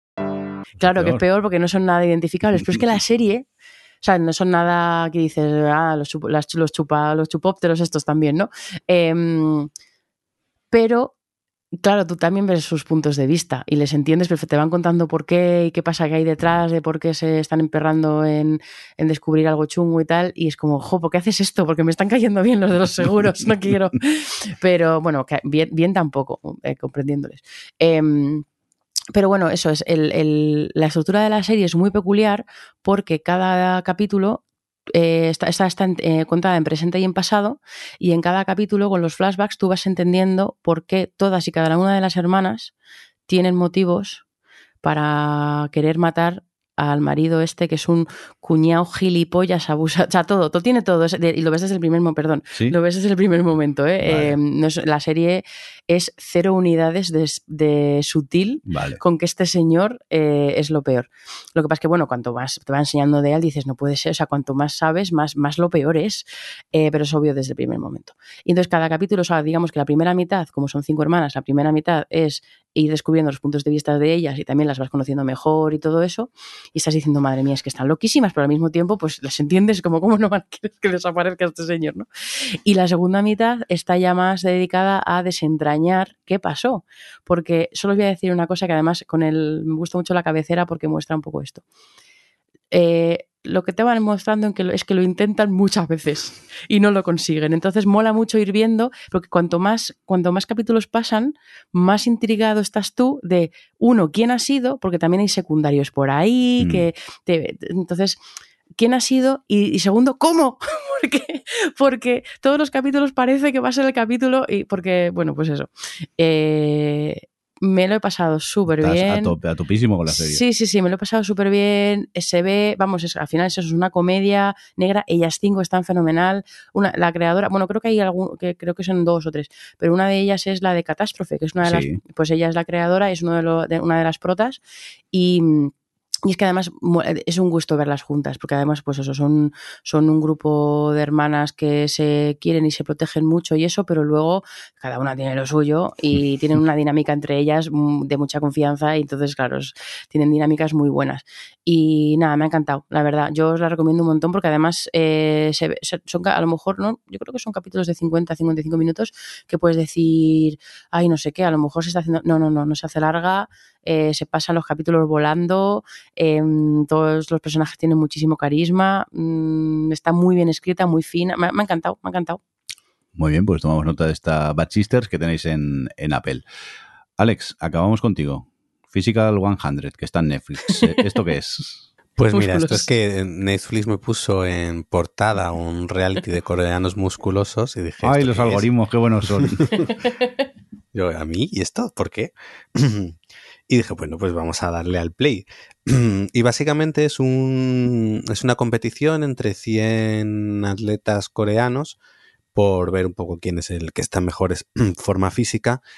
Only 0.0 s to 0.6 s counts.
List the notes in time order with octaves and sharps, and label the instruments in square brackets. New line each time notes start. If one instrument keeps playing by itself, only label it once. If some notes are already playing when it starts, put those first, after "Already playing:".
[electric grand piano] G2 D3 G3 E5